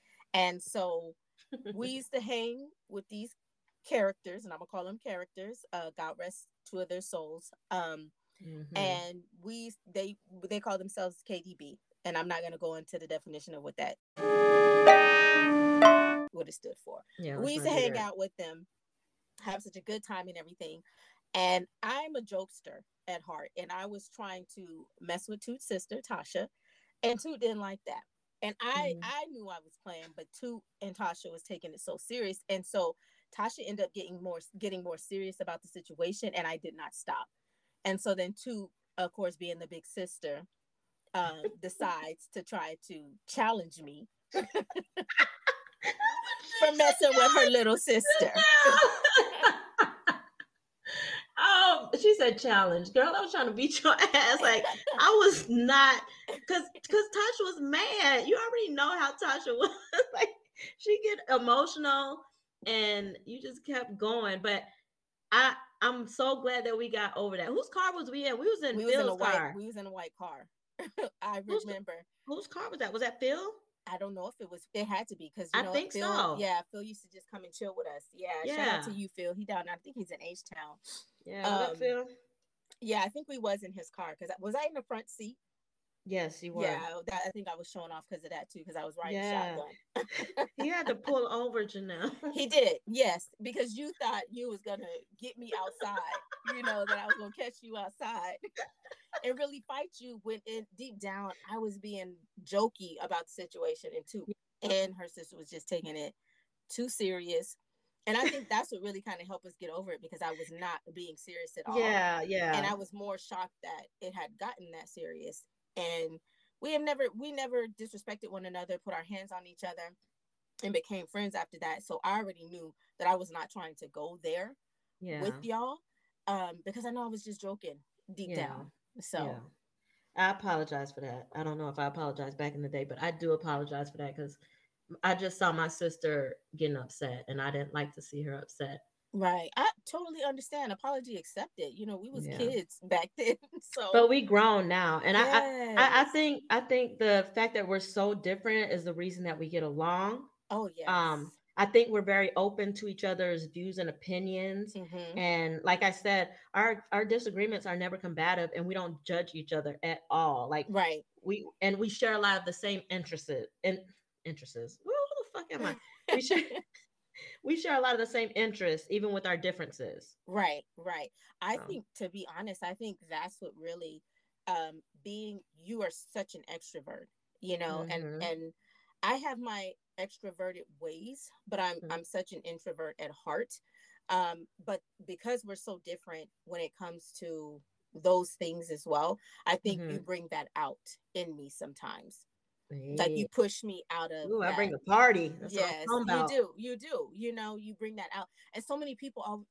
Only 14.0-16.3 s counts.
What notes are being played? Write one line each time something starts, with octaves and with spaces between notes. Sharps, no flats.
G#4 D5
D#4 D#5 G5 B6
D4 D5
F#4 E5 C6